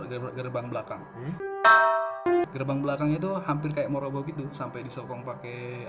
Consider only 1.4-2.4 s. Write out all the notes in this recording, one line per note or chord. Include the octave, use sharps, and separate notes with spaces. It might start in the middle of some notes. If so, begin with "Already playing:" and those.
Already playing: G4
E5 A#5 C#6 E6 G6
F4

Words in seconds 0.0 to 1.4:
ger- gerbang belakang Hmm?